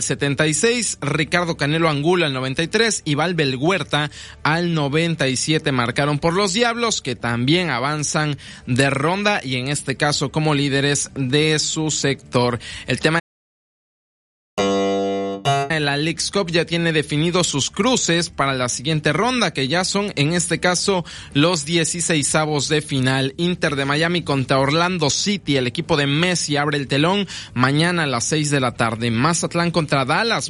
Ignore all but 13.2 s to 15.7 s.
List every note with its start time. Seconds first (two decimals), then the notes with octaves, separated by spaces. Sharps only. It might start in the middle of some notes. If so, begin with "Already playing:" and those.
14.58 G2
15.45 C#3